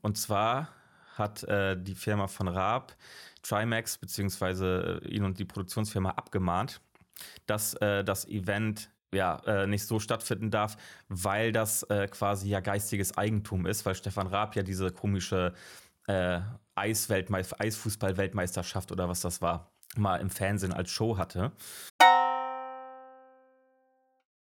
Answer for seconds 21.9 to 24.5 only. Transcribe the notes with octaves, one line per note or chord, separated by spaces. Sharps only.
C4 F#5 A#5